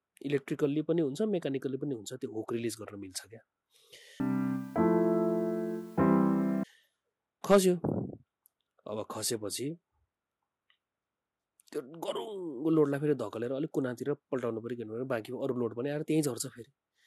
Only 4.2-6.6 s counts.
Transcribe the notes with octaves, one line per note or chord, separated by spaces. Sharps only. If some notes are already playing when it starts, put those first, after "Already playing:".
Already playing: C3 G3 D4
F3 A3 E4
E3 G3 C4 E4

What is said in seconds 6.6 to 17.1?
खस्यो। अब खसेपछि त्यो गरुङको लोडलाई फेरि धकलेर अलिक कुनातिर पल्टाउनु पऱ्यो किनभने बाँकी अरू लोड पनि आएर त्यहीँ झर्छ फेरि।